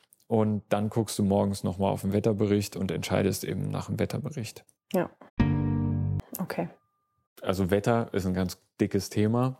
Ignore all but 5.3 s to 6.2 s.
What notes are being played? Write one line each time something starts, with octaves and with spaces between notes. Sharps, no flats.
G1 G2 D3 A#3